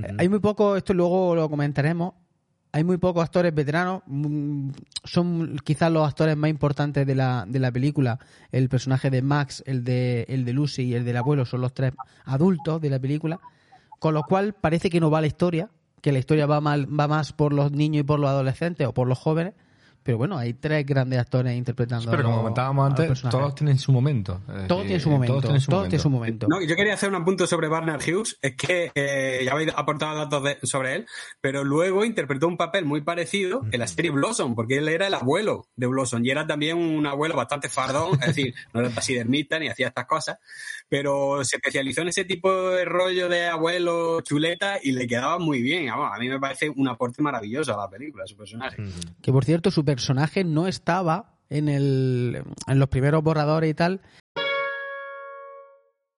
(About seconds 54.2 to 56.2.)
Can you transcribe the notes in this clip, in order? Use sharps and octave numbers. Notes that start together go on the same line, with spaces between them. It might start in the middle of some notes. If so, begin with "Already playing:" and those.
A#4 C#5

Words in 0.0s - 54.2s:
Hay muy poco, esto luego lo comentaremos, hay muy pocos actores veteranos, son quizás los actores más importantes de la, de la película. El personaje de Max, el de, el de Lucy y el del abuelo son los tres adultos de la película, con lo cual parece que no va la historia, que la historia va, mal, va más por los niños y por los adolescentes o por los jóvenes, pero bueno, hay tres grandes actores interpretando. Pero como comentábamos antes, todos tienen su momento. Es Todo decir, tiene su momento, Todos tienen su todo momento. tiene su momento. No, yo quería hacer un apunto sobre Barnard Hughes, es que eh, ya habéis aportado datos de- sobre él, pero luego interpretó un papel muy parecido en la serie Blossom, porque él era el abuelo de Blossom y era también un abuelo bastante fardón, es decir, no era taxidermista ni hacía estas cosas, pero se especializó en ese tipo de rollo de abuelo chuleta y le quedaba muy bien. Vamos, a mí me parece un aporte maravilloso a la película, a su personaje. Que por cierto, su personaje no estaba en el en los primeros borradores y tal,